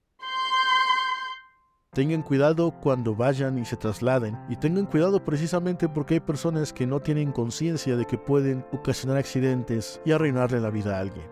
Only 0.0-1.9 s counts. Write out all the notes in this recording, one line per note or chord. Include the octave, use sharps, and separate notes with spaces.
C6 G6